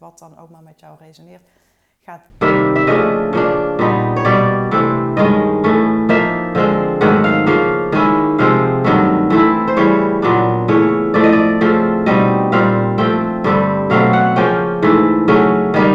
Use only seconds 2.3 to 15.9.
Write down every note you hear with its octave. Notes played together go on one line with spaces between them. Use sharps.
C3 D#3 G3 A#3 E5
E5
C#3 F3 A3 D4 D#5
C#3 F3 A#3 D4
A#2 G3 B3 D#4
C#5
B2 G3 A#3 D4 D5
C3 E3 A3 C4
G2 D#3 G#3 C#4 D#5
A2 E3 A3 C#4
F3 A#3 D#4 E5
D3 F3 G#3 C4
G#2 D#3 F#3 A3 F#5
F5
C#3 F3 A#3 F5
D#3 G#3 C#4 E4
C3 F3 G#3 C4 F5
G2 D#3 F#3 A3
E3 A3 C4 E4
C5
C#3 E3 G3 C#5
A#2 F#3 B3 D4
C#3 E3 A3 C#5
A2 F3 A3 D5
D#5
D5
C#3 F3 A3 C4
B2 G3 C4 D#4 D#5
A#2 G3 C4 F5
F3 A3 C4 G5
G2 D3 G3 C4
B2 F#3 A3 C4 F5
F#5
C#3 F3 A#3 C#4 G5
G#2 E3 A3
C#3 F#3 A3 C#4
D#3 G3 A#3 D#4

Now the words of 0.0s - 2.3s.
wat dan ook maar met jou resoneert, gaat